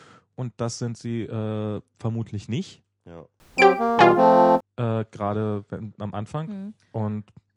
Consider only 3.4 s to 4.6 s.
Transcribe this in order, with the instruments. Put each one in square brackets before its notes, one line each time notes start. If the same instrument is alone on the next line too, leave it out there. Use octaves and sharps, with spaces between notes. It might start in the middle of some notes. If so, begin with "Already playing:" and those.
[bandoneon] F#3 C4 [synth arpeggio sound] G4 D7
[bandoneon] A#3
[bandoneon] B2 E3 G3 [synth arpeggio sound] F4 G#4
[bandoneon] F3 A3 C4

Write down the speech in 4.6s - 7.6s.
äh, gerade am Anfang. Mhm. Und